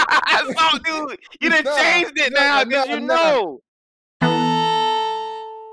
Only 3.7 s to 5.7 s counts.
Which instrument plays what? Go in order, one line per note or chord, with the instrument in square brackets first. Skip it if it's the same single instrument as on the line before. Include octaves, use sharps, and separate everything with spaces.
[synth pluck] E3 B3 [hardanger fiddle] A4 A#5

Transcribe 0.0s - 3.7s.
salt, dude. You done Nah, changed it nah, now because you know.